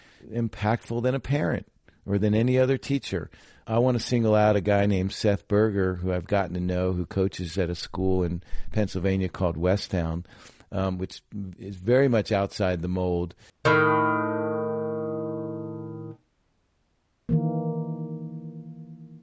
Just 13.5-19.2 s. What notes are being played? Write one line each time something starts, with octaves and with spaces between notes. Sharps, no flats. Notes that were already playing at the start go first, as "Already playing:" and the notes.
A2 D#3
D#3 E3 A#3